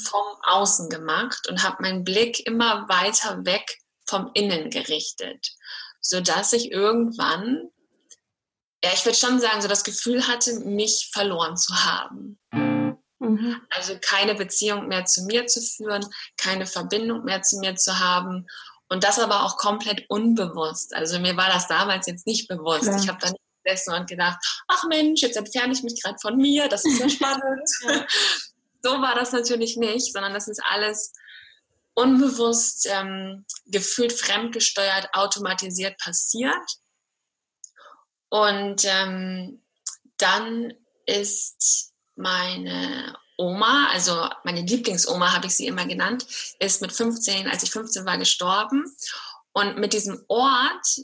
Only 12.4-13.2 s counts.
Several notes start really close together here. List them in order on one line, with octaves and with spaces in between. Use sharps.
A#2 D3 C4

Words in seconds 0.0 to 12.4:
vom Außen gemacht und habe meinen Blick immer weiter weg vom Innen gerichtet, sodass ich irgendwann ja, ich würde schon sagen, so das Gefühl hatte, mich verloren zu haben.